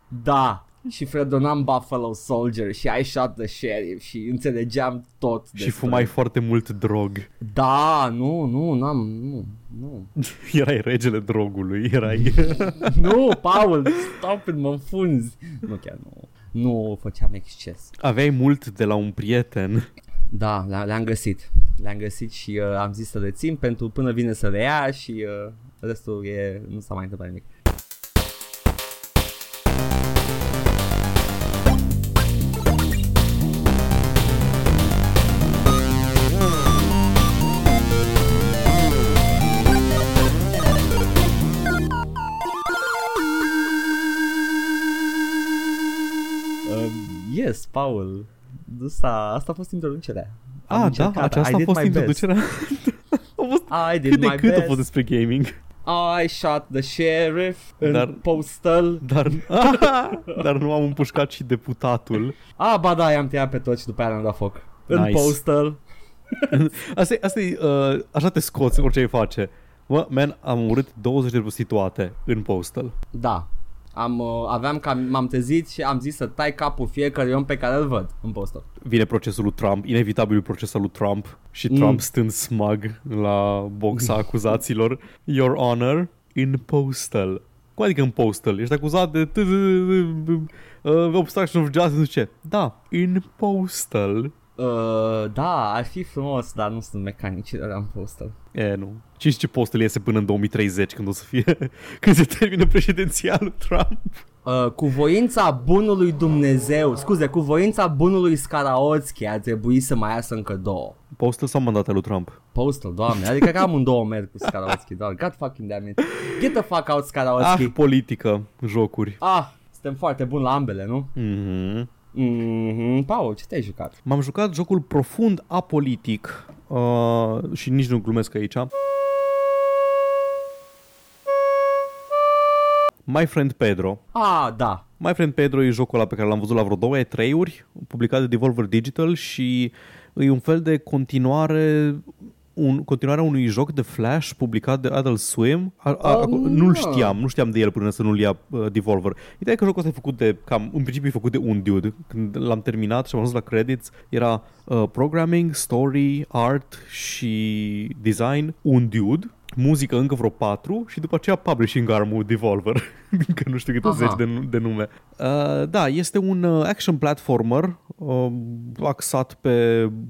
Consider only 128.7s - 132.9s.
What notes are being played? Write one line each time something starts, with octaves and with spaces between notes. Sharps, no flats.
C#5
C#5
D5